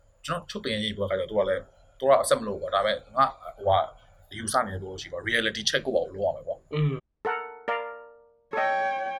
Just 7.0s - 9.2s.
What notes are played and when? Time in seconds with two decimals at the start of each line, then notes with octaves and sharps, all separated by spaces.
7.25 A4 A#4 F#5
7.68 A#4 D5 F5
8.53 A4 C#5 D#5 G5